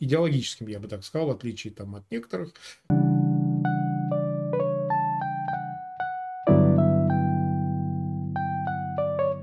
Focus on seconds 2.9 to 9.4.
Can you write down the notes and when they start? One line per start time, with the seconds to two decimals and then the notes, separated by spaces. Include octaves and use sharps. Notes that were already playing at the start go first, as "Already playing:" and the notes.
Already playing: C#3 E3 G3 D4 F#5
3.65 F#5
4.12 D5
4.53 B4
4.60 C#5
4.90 A5
5.21 G5
5.48 G5
5.53 F#5
6.00 F#5
6.47 G2 D3 F#3 B3 E4 D5
6.78 E5
7.10 G5
8.36 G5
8.67 F#5
8.98 D5
9.19 C#5